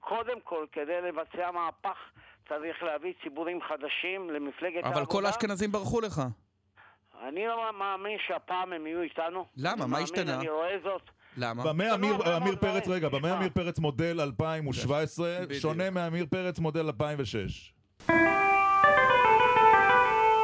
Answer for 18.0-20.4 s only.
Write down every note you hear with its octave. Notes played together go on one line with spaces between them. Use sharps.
E4
G4
D5
C5
B4
A4
B4
A4
G4
B4
A4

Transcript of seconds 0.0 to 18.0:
קודם כל, כדי לבצע מהפך, צריך להביא ציבורים חדשים למפלגת העבודה. אבל כל האשכנזים ברחו לך. אני לא מאמין שהפעם הם יהיו איתנו. למה? מה השתנה? אני רואה זאת. למה? במה עמיר הרבה עמיר מאוד פרץ, דברים. רגע, במה עמיר פרץ מודל 2017 בדיוק. שונה מעמיר פרץ מודל 2006?